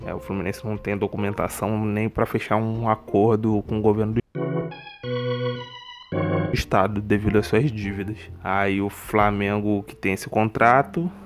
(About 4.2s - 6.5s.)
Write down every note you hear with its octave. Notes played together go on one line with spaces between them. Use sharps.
C#3 E3 F#4
G#5
B2 B4 C#6
B5
G2 D#3 F3 C4 F#4 C#5